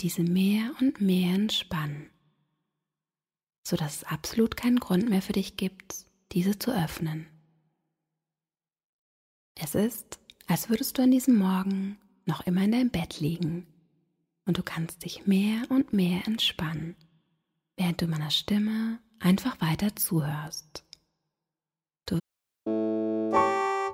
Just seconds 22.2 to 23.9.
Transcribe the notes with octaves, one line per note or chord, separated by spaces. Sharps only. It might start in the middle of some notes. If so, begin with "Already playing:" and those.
A2
G4 C#5 A5 C#6